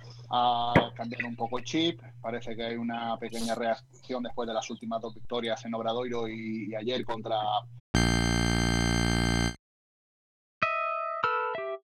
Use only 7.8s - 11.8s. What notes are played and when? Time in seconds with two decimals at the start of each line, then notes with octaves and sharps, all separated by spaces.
7.94 A#1 G6 C7
10.63 D#5 E5
11.24 A4 B4 E6 F6
11.55 G4 E5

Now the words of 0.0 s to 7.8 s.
ha cambiado un poco el chip, parece que hay una pequeña reacción después de las últimas dos victorias en Obradoiro y, y ayer contra,